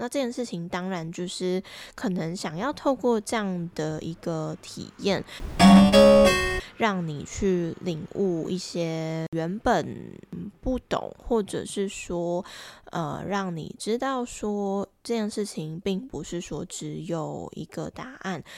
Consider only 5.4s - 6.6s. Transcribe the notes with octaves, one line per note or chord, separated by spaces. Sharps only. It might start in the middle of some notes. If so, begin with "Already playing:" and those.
G2 F3 F#3 C#4
D3
G#3 C#4 C#6
F#4 C5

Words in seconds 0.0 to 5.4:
那这件事情当然就是可能想要透过这样的一个体验，